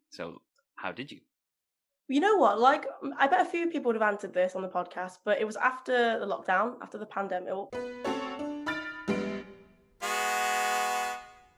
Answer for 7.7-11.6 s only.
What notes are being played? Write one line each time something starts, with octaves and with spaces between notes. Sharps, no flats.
B3 B4
C4 C#4 F#4 A4 C#5
D4
D#4 B5 F6 A6 D7
A#1 G3 G#3 B3 D7
G#3 B3 F#4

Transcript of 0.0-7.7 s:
So how did you? You know what? Like, I bet a few people would have answered this on the podcast, but it was after the lockdown, after the pandemic,